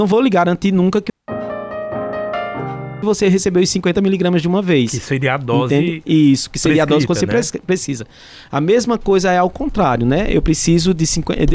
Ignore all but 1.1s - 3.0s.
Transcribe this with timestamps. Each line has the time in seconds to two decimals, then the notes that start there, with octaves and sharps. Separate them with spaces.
1.28 A#1 A#2 G#3 C4 D#5
1.50 D5
1.71 D#5
1.92 A#1 A#2 G#3 C4 D#5
2.13 D#5
2.33 D5 F5
2.55 C2 C3 D#3 G3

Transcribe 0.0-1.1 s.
não vou lhe garantir nunca que